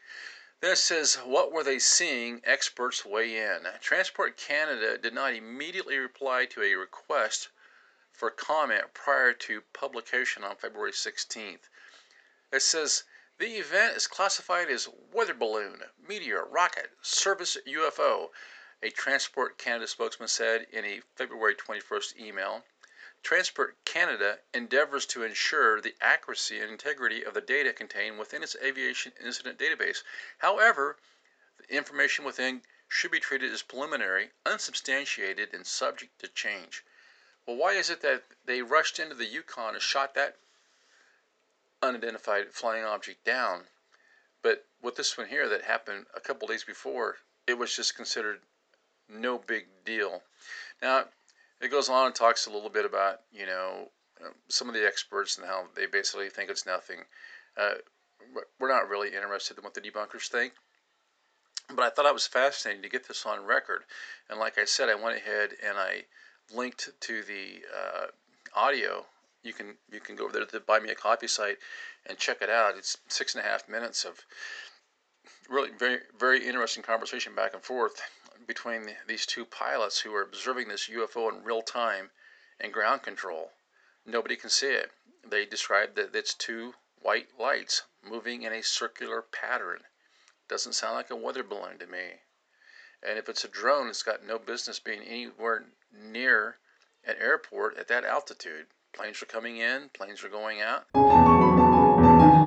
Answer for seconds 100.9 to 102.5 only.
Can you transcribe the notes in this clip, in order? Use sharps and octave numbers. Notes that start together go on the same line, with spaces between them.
C#3 G#5
E2 A5
C#6
F#3
B5
B3 A5
G#5
C#3
E2
A5
D#3 G#5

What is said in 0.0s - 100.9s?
Then it says, What were they seeing? Experts weigh in. Transport Canada did not immediately reply to a request for comment prior to publication on February 16th. It says the event is classified as weather balloon, meteor, rocket, CIRVIS UFO, a Transport Canada spokesman said in a February 21st email. Transport Canada endeavors to ensure the accuracy and integrity of the data contained within its aviation incident database. However, the information within should be treated as preliminary, unsubstantiated, and subject to change. Well, why is it that they rushed into the Yukon and shot that unidentified flying object down? But with this one here that happened a couple days before, it was just considered no big deal. Now, it goes on and talks a little bit about, you know, um, some of the experts and how they basically think it's nothing. Uh, we're not really interested in what the debunkers think. But I thought it was fascinating to get this on record. And like I said, I went ahead and I linked to the uh, audio. You can you can go over there to the Buy Me a Coffee site and check it out. It's six and a half minutes of really very very interesting conversation back and forth between these two pilots who are observing this UFO in real time and ground control. Nobody can see it. They describe that it's two white lights moving in a circular pattern. Doesn't sound like a weather balloon to me. And if it's a drone, it's got no business being anywhere near an airport at that altitude. Planes are coming in, planes are going out.